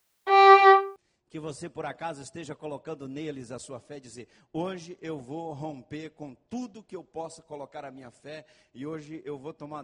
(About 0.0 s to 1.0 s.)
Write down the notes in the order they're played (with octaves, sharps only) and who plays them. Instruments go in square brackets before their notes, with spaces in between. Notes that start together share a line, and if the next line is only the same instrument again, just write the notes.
[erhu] G4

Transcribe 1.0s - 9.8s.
Que você por acaso esteja colocando neles a sua fé, dizer: hoje eu vou romper com tudo que eu possa colocar a minha fé, e hoje eu vou tomar a